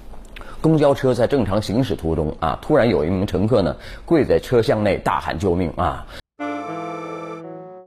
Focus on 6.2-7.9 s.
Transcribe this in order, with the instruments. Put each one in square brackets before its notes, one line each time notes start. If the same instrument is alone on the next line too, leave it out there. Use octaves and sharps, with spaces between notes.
[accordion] G#2 A4 D6 [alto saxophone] D4 [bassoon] F4
[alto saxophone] E3
[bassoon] F2
[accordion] A2 [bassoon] F#3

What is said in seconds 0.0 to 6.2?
公交车在正常行驶途中啊，突然有一名乘客呢跪在车厢内大喊救命啊。